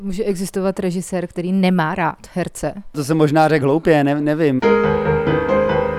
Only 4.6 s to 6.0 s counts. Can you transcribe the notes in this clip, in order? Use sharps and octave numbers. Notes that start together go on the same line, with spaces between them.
G#3 A#4
D#2 B4
D#2 A#4
D#3 B4
G#3 C5
D#2 B4